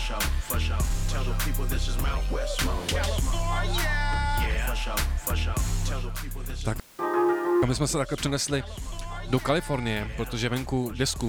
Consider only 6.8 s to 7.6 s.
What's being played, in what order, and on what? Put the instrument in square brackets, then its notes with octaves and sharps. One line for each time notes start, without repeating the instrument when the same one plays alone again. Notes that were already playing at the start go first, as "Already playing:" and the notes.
[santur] F3 G#3 D#4 G4
F4 G#4
G4 A#4
F3 G#3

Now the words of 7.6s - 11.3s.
a my jsme se takhle přenesli do Kalifornie, protože venku desku